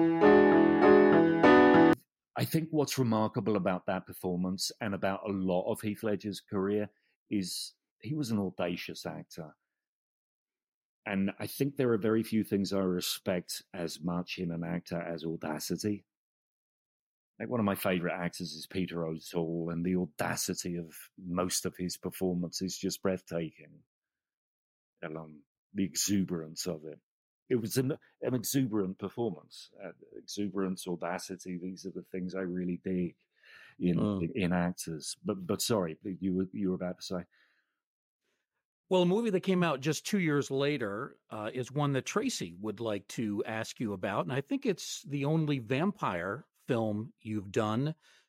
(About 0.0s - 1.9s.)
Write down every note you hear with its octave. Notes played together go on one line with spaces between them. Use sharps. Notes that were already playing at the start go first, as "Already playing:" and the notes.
Already playing: E3
G#3 D4 F#4
E3
G#3 D4 F#4
E3
B3 D4 F#4
E3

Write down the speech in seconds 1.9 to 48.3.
I think what's remarkable about that performance and about a lot of Heath Ledger's career is he was an audacious actor. And I think there are very few things I respect as much in an actor as audacity. Like one of my favorite actors is Peter O'Toole, and the audacity of most of his performance is just breathtaking. And um, the exuberance of it. It was an, an exuberant performance. Uh, exuberance, audacity, these are the things I really dig in, mm. in, in actors. But but sorry, you were you were about to say. Well, a movie that came out just two years later uh, is one that Tracy would like to ask you about. And I think it's the only vampire film you've done,